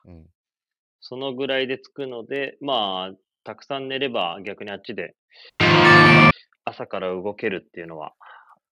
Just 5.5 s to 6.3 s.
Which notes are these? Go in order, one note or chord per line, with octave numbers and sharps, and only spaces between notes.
D#2 G#2 F3
D6 A6 C#7
D7